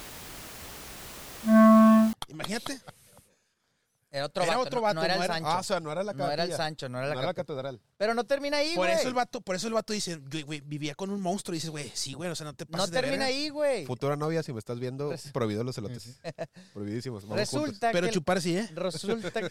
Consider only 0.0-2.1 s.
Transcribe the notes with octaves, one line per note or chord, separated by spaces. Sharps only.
A3